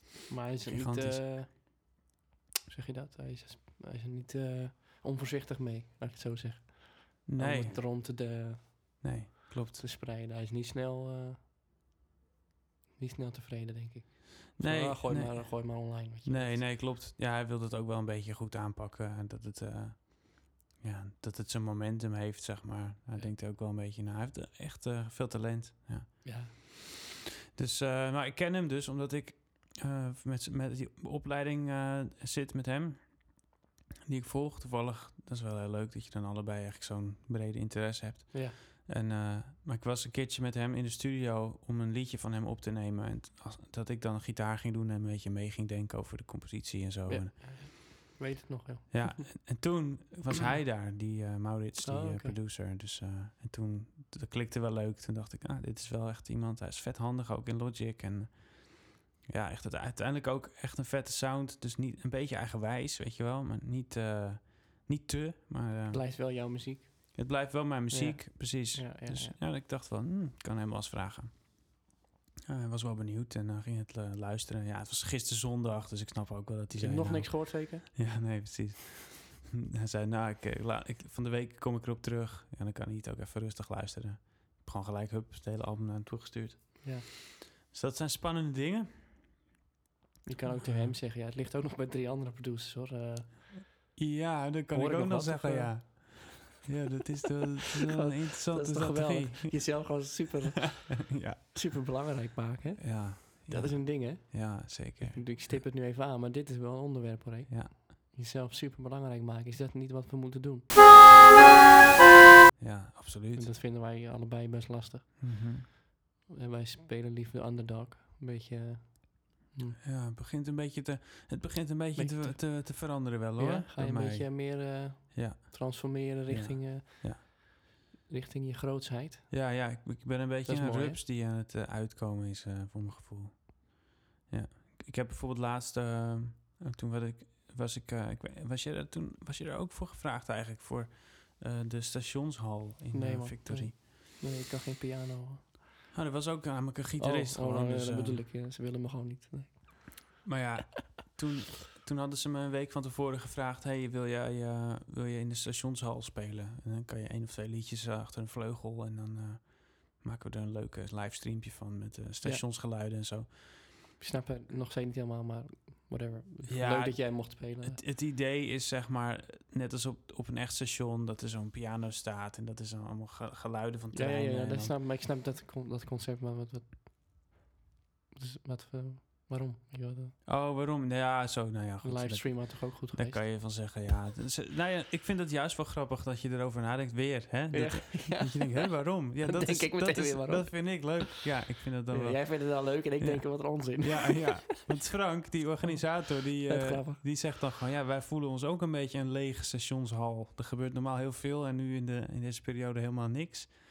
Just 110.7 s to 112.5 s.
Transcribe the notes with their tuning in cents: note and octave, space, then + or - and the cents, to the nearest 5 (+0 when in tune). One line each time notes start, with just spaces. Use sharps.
C4 +0 G#4 +0
C#4 +25 F#4 +45 G#5 +0
F4 +0 C5 -10 B5 +0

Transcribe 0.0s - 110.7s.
Maar hij is niet... hoe zeg je dat? Hij is, hij is er niet eh, onvoorzichtig mee, laat ik het zo zeggen. Om Nee, het rond te, nee, klopt. te spreiden. Hij is niet snel... niet snel tevreden, denk ik. Nee, ah, gooi, nee. Maar, gooi maar online. Weet. Nee, nee, klopt. Ja, hij wil het ook wel een beetje goed aanpakken. En dat het, ja, dat het zijn momentum heeft, zeg maar. Hij Ja. denkt ook wel een beetje naar. Hij heeft echt eh, veel talent. Ja. Ja. Dus, eh, maar ik ken hem dus omdat ik eh, met, met die opleiding zit met hem. Die ik volg. Toevallig, dat is wel heel leuk dat je dan allebei eigenlijk zo'n brede interesse hebt. Ja. En, maar ik was een keertje met hem in de studio om een liedje van hem op te nemen. En dat ik dan een gitaar ging doen en een beetje mee ging denken over de compositie en zo. ja. En, weet het nog, ja. ja, en, en toen was hij daar, die eh, Maurits, die Oh, eh, producer. Dus, eh, en toen, dat klikte wel leuk. Toen dacht ik, ah, dit is wel echt iemand. Hij is vet handig, ook in Logic. En ja, echt het, uiteindelijk ook echt een vette sound. Dus niet een beetje eigenwijs, weet je wel. Maar niet, niet te. Maar Het blijft wel jouw muziek. het blijft wel mijn muziek, precies. Ja, ja, dus ja. ja, ik dacht van, hm, ik kan hem wel eens vragen. Ja, hij was wel benieuwd en dan ging het eh, luisteren. Ja, het was gisteren zondag, dus ik snap ook wel dat hij Je zei... nog nou, niks gehoord, zeker? Ja, nee, precies. Hij zei, nou, ik, eh, ik, van de week kom ik erop terug. En dan kan hij het ook even rustig luisteren. Ik heb gewoon gelijk, hup, het hele album naar hem toegestuurd. Ja. Dus dat zijn spannende dingen. Je kan ook tegen hem zeggen, ja, het ligt ook nog bij drie andere producers, hoor. Eh, Ja, dat kan Hoor ik ik ook nog nog zeggen, ja. Ja, dat is, dat is wel een interessante dat is toch strategie. geweldig. Jezelf gewoon super, ja, super belangrijk maken, hè? ja, Dat ja. is een ding, hè? Ja, zeker. Ik, ik stip het nu even aan, maar dit is wel een onderwerp, hoor. hè? Ja, Jezelf super belangrijk maken, is dat niet wat we moeten doen?